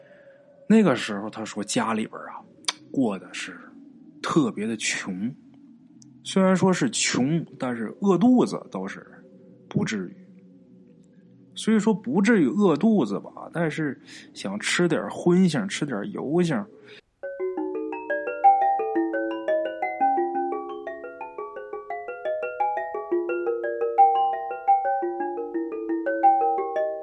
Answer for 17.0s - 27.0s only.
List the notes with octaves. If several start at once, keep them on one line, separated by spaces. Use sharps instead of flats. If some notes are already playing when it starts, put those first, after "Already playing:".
C#5
F#4
D#4
A4
A#5
D5
B4
G5
E5
A4
E4
C#5
B5
D#5
C5
F#5
C#4
F4
C#4
G#4
C#6
E5
B4
A5
G#4
C5
G#4
F5
B4
D#5
B4
G#5
E5
G#4
F4
B4
A#4
D5
A#4
G5
C6
E5
B4
G5
C#5
F4
D4
A#4
E4
A4
E4
C#5
G5
A#4
G4
D#5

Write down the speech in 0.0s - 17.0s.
那个时候他说家里边啊过的是特别的穷，虽然说是穷，但是饿肚子倒是不至于。所以说不至于饿肚子吧，但是想吃点荤腥、吃点油腥